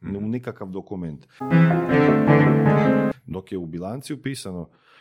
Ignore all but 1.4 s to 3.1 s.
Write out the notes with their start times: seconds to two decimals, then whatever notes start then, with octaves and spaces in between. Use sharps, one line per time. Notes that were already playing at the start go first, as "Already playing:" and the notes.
Already playing: C3 G#4
1.51 E3 C4
1.70 F4
1.89 D3 C4
2.08 A3
2.27 D3 E3
2.47 A3
2.66 D3 G#3
2.85 C4